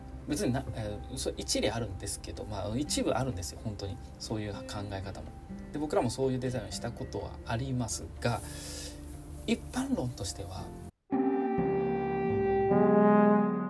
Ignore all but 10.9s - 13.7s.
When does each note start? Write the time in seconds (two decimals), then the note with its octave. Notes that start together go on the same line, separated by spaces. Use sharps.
11.12 A#3 C4 C#4 G4
11.58 C#2 F3 A#3
12.29 B1 G#2
12.71 D3 F#3 G#3 B3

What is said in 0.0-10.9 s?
別にな、えー、そ一理あるんですけど、まあ、一部あるんですよ本当に。そういう考え方も。で僕らもそういうデザインをしたことはありますが一般論としては